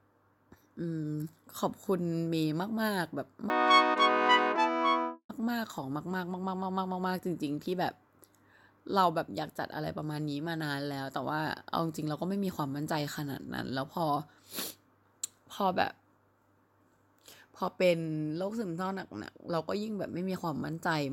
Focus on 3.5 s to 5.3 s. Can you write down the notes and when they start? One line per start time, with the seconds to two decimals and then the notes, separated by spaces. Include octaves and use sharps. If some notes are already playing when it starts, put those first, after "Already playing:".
Already playing: B3 D#4 F#4
3.67 C#6
3.96 G#3 B3 D#4 F#4 C#6
4.25 B5
4.54 B3 E4 A5
4.82 C#6